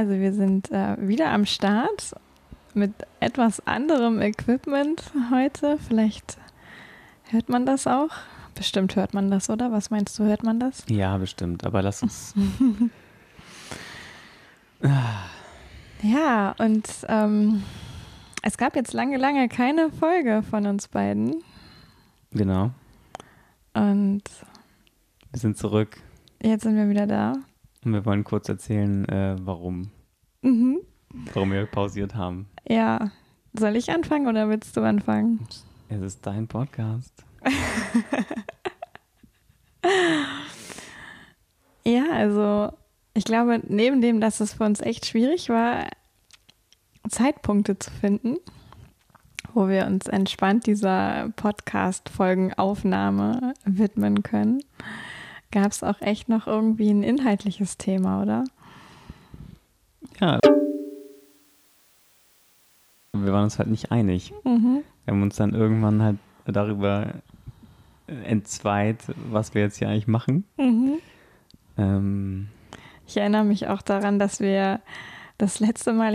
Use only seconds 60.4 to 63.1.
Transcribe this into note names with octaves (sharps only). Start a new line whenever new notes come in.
C#4 D4 G4 G#4 D5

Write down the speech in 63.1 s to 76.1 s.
wir waren uns halt nicht einig. Mhm. Wir haben uns dann irgendwann halt darüber entzweit, was wir jetzt hier eigentlich machen. Mhm. Ähm, ich erinnere mich auch daran, dass wir das letzte Mal,